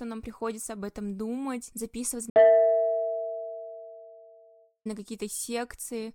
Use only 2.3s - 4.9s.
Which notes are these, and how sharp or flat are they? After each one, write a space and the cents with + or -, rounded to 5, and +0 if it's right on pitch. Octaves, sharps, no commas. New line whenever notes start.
A#4 -25 E5 +0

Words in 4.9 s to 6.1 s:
на какие-то секции,